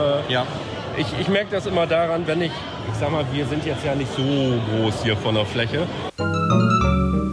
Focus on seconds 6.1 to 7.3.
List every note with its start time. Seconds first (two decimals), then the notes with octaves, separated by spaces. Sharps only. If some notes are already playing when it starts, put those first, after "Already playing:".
6.18 G2 E3 G#3 F6
6.34 E6
6.50 A#2 F#3 A3 D#6
6.60 F6
6.70 E6
6.81 D2 C#3 F#3 D6
7.13 D#3 G3